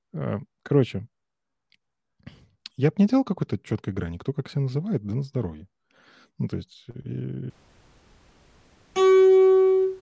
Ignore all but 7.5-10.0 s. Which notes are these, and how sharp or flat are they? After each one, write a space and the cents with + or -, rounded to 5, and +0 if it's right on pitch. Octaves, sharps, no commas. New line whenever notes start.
F#4 +40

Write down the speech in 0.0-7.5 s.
А, короче, я бы не делал какой-то четкой грани. Кто как себя называет, да на здоровье. Ну, то есть,